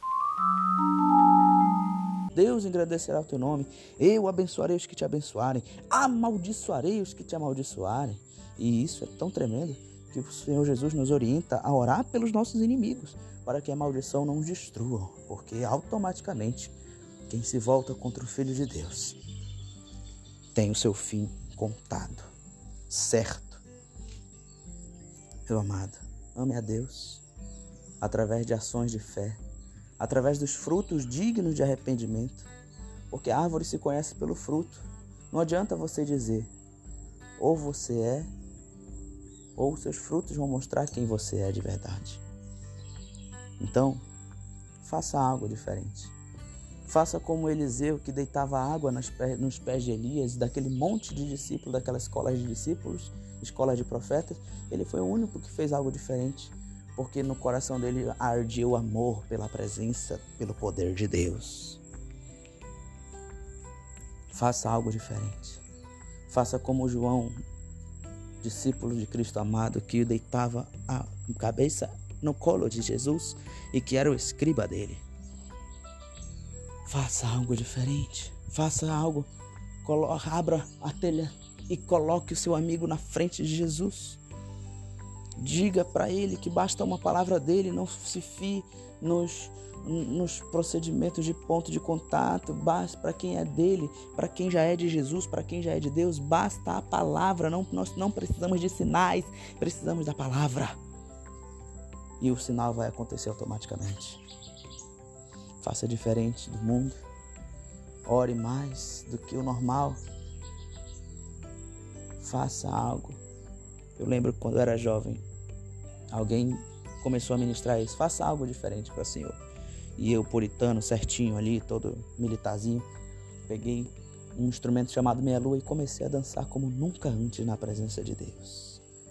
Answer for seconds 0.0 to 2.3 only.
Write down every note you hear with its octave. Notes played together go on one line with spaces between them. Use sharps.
C6
C#6
D6
D#6
F#3 E6
F#3 D#6
D4 A#5
B3 A5
G#5
F#3 A5
F#3
G#3
G#3
G#3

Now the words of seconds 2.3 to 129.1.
Deus engrandecerá o teu nome. Eu abençoarei os que te abençoarem, amaldiçoarei os que te amaldiçoarem. E isso é tão tremendo que o Senhor Jesus nos orienta a orar pelos nossos inimigos, para que a maldição não os destrua, porque automaticamente quem se volta contra o Filho de Deus tem o seu fim contado, certo. Meu amado, ame a Deus através de ações de fé, através dos frutos dignos de arrependimento, porque a árvore se conhece pelo fruto. Não adianta você dizer, ou você é, ou seus frutos vão mostrar quem você é de verdade. Então, faça algo diferente. Faça como Eliseu, que deitava água nos pés de Elias, daquele monte de discípulos, daquela escola de discípulos, escola de profetas. Ele foi o único que fez algo diferente, porque no coração dele ardia o amor pela presença, pelo poder de Deus. Faça algo diferente. Faça como João, discípulo de Cristo amado, que deitava a cabeça no colo de Jesus e que era o escriba dele. Faça algo diferente. Faça algo. Abra a telha e coloque o seu amigo na frente de Jesus. Diga para ele que basta uma palavra dele, não se fie nos, nos procedimentos de ponto de contato, basta para quem é dele, para quem já é de Jesus, para quem já é de Deus, basta a palavra, não, nós não precisamos de sinais, precisamos da palavra. E o sinal vai acontecer automaticamente. Faça diferente do mundo. Ore mais do que o normal. Faça algo. Eu lembro quando eu era jovem, alguém começou a ministrar isso. Faça algo diferente para o Senhor. E eu, puritano, certinho ali, todo militarzinho, peguei um instrumento chamado meia-lua e comecei a dançar como nunca antes na presença de Deus.